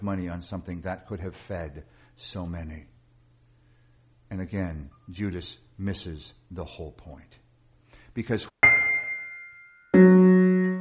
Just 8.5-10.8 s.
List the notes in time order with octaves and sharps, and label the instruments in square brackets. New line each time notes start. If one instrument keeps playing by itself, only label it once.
[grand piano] C7
F#3